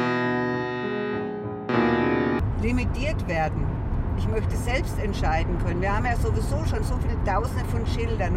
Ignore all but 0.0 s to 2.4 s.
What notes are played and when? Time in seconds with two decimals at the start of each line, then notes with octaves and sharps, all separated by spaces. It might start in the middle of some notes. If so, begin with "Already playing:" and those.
Already playing: B2 E3
0.23 D2
0.53 B2
0.83 G#3
1.12 A#1
1.43 A#1
1.69 B2
1.73 D#2 A#2
2.03 C#3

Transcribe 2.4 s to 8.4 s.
limitiert werden. Ich möchte selbst entscheiden können. Wir haben ja sowieso schon so viele Tausende von Schildern.